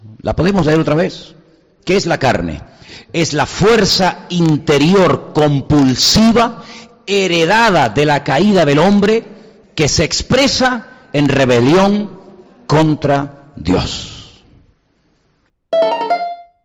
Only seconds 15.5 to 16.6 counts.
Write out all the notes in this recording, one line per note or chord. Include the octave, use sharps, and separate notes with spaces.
E5
A4
A#5
A4
F5